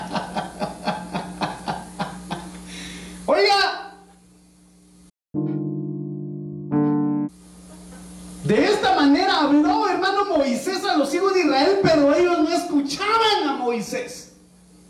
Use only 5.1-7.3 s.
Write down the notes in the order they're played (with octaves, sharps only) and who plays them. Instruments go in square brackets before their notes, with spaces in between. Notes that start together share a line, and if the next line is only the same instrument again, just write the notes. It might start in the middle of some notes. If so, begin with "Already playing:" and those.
[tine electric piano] D3 G3 D4 F4 [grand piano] D#3
[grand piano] D3 [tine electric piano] G3 A#3 D4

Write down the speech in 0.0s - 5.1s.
Oiga,